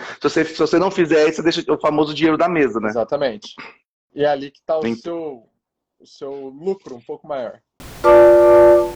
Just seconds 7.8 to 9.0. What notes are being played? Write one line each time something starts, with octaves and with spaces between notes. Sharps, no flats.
F4 B4 D5 A5 D6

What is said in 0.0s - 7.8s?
Se você, se você não fizer isso, você deixa o famoso dinheiro da mesa, né? Exatamente. E é ali que está o, seu, o seu lucro um pouco maior,